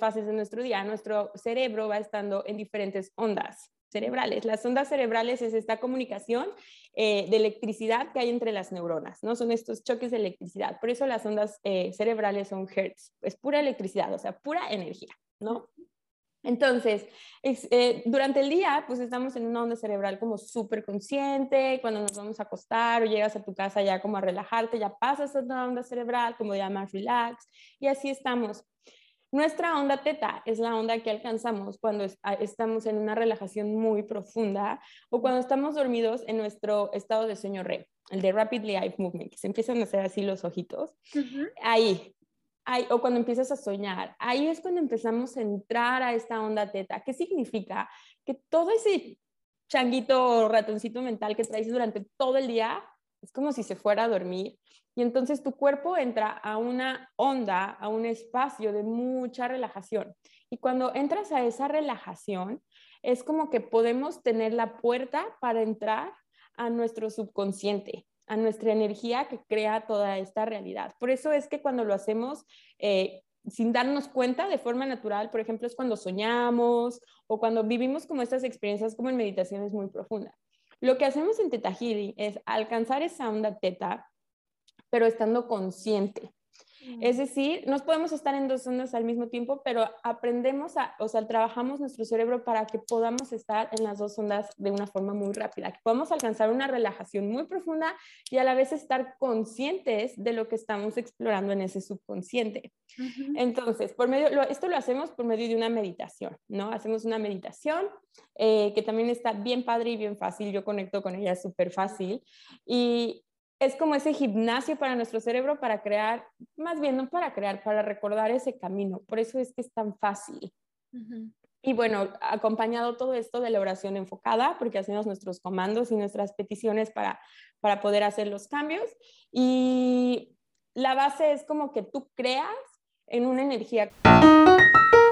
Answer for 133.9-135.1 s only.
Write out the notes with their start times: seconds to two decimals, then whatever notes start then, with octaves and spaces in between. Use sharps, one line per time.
134.05 A#1
134.22 D#4
134.46 F#4
134.58 A#6
134.75 E6
134.93 A#4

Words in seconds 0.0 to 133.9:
fases de nuestro día, nuestro cerebro va estando en diferentes ondas cerebrales. Las ondas cerebrales es esta comunicación eh, de electricidad que hay entre las neuronas, ¿no? Son estos choques de electricidad. Por eso las ondas eh, cerebrales son hertz, es pura electricidad, o sea, pura energía, ¿no? Entonces, eh, durante el día, pues estamos en una onda cerebral como súper consciente, cuando nos vamos a acostar o llegas a tu casa ya como a relajarte, ya pasas a una onda cerebral como ya más relax y así estamos. Nuestra onda teta es la onda que alcanzamos cuando estamos en una relajación muy profunda o cuando estamos dormidos en nuestro estado de sueño REM, el de Rapid Eye Movement, que se empiezan a hacer así los ojitos. Ahí, ahí, o cuando empiezas a soñar, ahí es cuando empezamos a entrar a esta onda teta. ¿Qué significa? Que todo ese changuito o ratoncito mental que traes durante todo el día es como si se fuera a dormir y entonces tu cuerpo entra a una onda, a un espacio de mucha relajación. Y cuando entras a esa relajación, es como que podemos tener la puerta para entrar a nuestro subconsciente, a nuestra energía que crea toda esta realidad. Por eso es que cuando lo hacemos eh, sin darnos cuenta de forma natural, por ejemplo, es cuando soñamos o cuando vivimos como estas experiencias como en meditaciones muy profundas. Lo que hacemos en Teta Healing es alcanzar esa onda teta, pero estando consciente. Es decir, no podemos estar en dos ondas al mismo tiempo, pero aprendemos, a, o sea, trabajamos nuestro cerebro para que podamos estar en las dos ondas de una forma muy rápida, que podamos alcanzar una relajación muy profunda y a la vez estar conscientes de lo que estamos explorando en ese subconsciente. Entonces, por medio, esto lo hacemos por medio de una meditación, ¿no? Hacemos una meditación eh, que también está bien padre y bien fácil, yo conecto con ella súper fácil y es como ese gimnasio para nuestro cerebro para crear, más bien no para crear, para recordar ese camino. Por eso es que es tan fácil. Y bueno, acompañado todo esto de la oración enfocada, porque hacemos nuestros comandos y nuestras peticiones para, para poder hacer los cambios. Y la base es como que tú creas en una energía